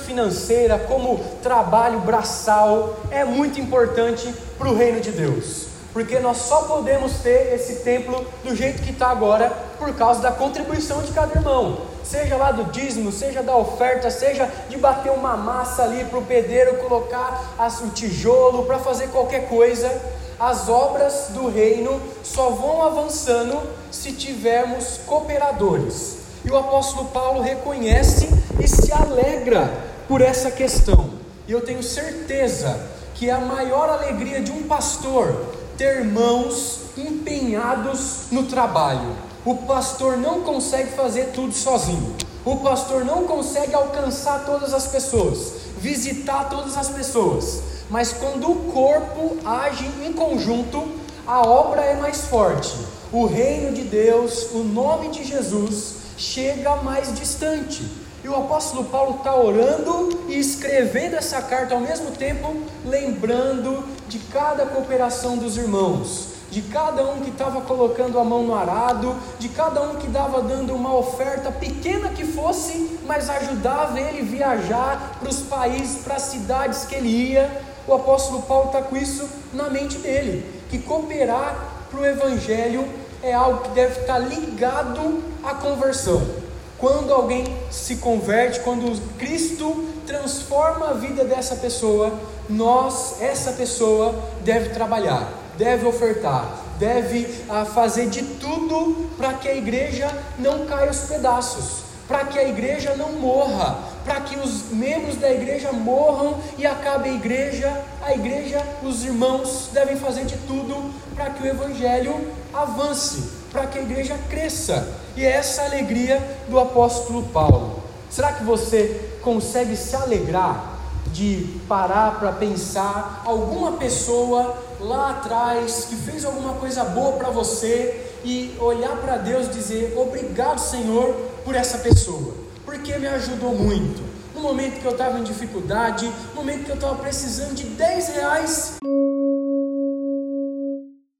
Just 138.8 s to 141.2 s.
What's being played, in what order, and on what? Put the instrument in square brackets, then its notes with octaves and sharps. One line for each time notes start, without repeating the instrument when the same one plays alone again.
[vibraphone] C#4 C#5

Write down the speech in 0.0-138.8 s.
financeira como trabalho braçal, é muito importante para o reino de Deus. Porque nós só podemos ter esse templo do jeito que está agora por causa da contribuição de cada irmão. Seja lá do dízimo, seja da oferta, seja de bater uma massa ali para o pedreiro colocar o tijolo, para fazer qualquer coisa. As obras do reino só vão avançando se tivermos cooperadores. E o apóstolo Paulo reconhece e se alegra por essa questão. E eu tenho certeza que é a maior alegria de um pastor ter mãos empenhados no trabalho. O pastor não consegue fazer tudo sozinho. O pastor não consegue alcançar todas as pessoas, visitar todas as pessoas. Mas quando o corpo age em conjunto, a obra é mais forte. O reino de Deus, o nome de Jesus, chega mais distante. E o apóstolo Paulo está orando e escrevendo essa carta ao mesmo tempo, lembrando de cada cooperação dos irmãos, de cada um que estava colocando a mão no arado, de cada um que estava dando uma oferta pequena que fosse, mas ajudava ele viajar para os países, para as cidades que ele ia. O apóstolo Paulo está com isso na mente dele, que cooperar para o evangelho é algo que deve estar ligado à conversão. Quando alguém se converte, quando Cristo transforma a vida dessa pessoa, nós, essa pessoa, deve trabalhar, deve ofertar, deve ah, fazer de tudo para que a igreja não caia aos pedaços, para que a igreja não morra, para que os membros da igreja morram e acabe a igreja. A igreja, os irmãos devem fazer de tudo para que o evangelho avance para que a igreja cresça. E é essa a alegria do apóstolo Paulo. Será que você consegue se alegrar de parar para pensar alguma pessoa lá atrás que fez alguma coisa boa para você e olhar para Deus e dizer: Obrigado, Senhor, por essa pessoa, porque me ajudou muito no momento que eu estava em dificuldade, no momento que eu estava precisando de 10 reais,